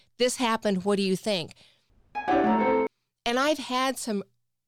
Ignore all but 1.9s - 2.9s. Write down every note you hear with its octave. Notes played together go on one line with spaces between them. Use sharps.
G#5
D4 E4 G4 C#5 F#5
A3 E4 A#5
C4 A4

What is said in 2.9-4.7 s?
And I've had some